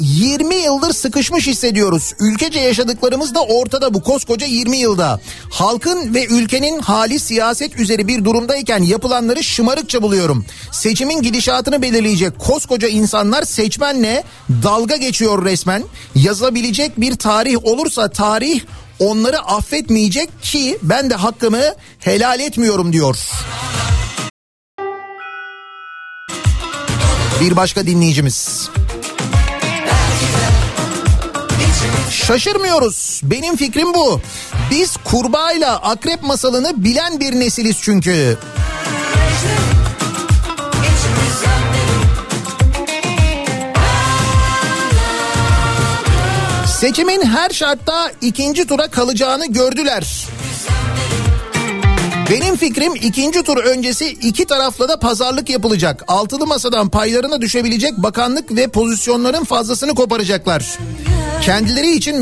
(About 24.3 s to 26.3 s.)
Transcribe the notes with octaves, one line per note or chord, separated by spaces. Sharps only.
G4
E6 F#6 D#7